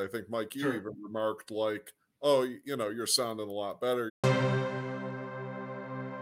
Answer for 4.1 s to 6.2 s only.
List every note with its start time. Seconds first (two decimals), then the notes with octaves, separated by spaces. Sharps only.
4.24 C3 G3 C5